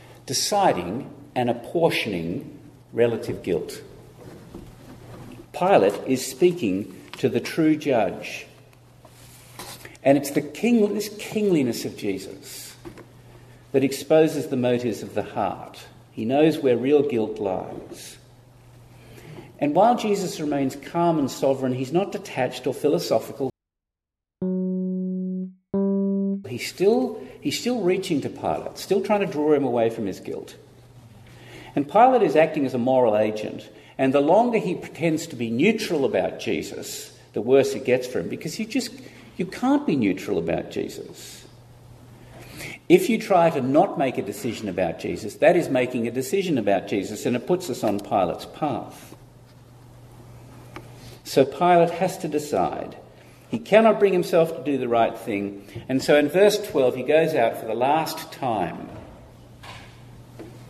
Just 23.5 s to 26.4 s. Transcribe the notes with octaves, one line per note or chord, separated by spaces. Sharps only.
F#3
G3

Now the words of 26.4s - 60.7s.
He's still, he's still reaching to Pilate, still trying to draw him away from his guilt. And Pilate is acting as a moral agent. And the longer he pretends to be neutral about Jesus, the worse it gets for him because you just you can't be neutral about Jesus. If you try to not make a decision about Jesus, that is making a decision about Jesus and it puts us on Pilate's path. So Pilate has to decide. He cannot bring himself to do the right thing. And so in verse 12, he goes out for the last time.